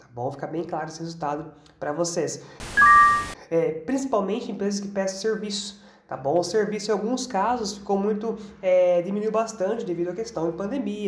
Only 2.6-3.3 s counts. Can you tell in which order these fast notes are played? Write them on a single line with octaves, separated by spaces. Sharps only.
G#6 D6 A#6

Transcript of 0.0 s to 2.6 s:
bom? Fica bem claro esse resultado para vocês.